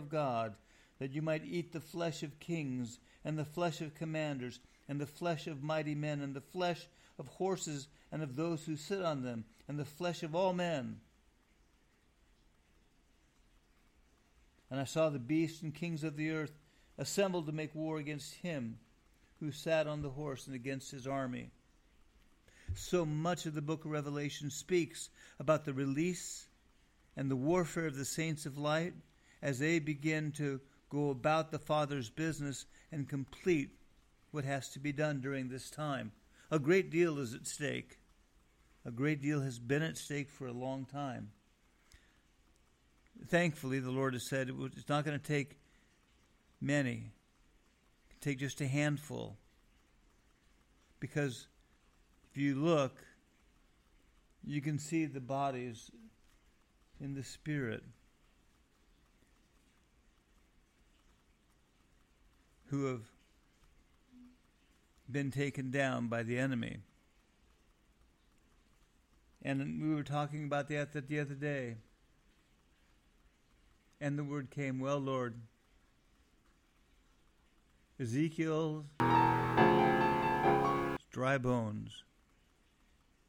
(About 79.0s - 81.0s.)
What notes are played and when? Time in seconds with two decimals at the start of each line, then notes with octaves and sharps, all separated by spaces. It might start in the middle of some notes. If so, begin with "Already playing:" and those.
Already playing: E1 E2 E3 A#5
79.10 A#5
79.15 A5
79.57 D2 C#3 F3 A5
79.79 G5
80.01 A5
80.22 A5
80.43 C#2 C#3 F3 G5
80.65 C#6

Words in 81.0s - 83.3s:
dry bones.